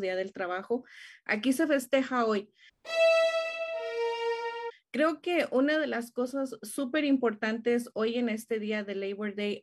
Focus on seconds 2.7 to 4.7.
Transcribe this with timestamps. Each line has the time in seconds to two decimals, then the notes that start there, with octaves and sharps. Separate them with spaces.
2.87 E5
3.76 A#4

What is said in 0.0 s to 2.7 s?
Día del Trabajo. Aquí se festeja hoy.